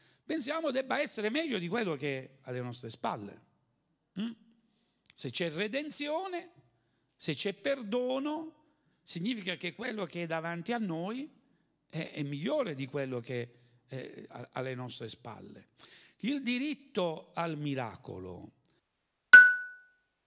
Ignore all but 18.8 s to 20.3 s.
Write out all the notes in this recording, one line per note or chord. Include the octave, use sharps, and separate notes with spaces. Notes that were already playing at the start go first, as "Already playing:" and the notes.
F#6